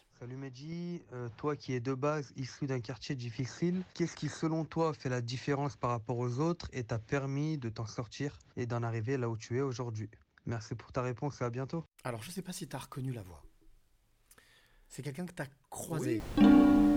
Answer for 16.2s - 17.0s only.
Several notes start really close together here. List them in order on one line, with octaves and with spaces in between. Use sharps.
D4 G#3 C4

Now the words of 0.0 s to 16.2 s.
Salut Medji, Euh, toi qui es de base issu d'un quartier difficile, qu'est-ce qui selon toi fait la différence par rapport aux autres et t'a permis de t'en sortir et d'en arriver là où tu es aujourd'hui? Merci pour ta réponse et à bientôt. Alors, je sais pas si tu as reconnu la voix. C'est quelqu'un que tu as croisé.